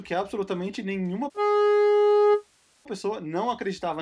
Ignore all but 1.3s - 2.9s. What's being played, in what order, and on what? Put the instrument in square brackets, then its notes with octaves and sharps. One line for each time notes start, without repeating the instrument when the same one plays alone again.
[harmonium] G#4